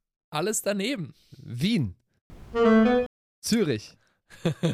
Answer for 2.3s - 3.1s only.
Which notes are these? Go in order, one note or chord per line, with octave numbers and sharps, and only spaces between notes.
A#3
A3
B3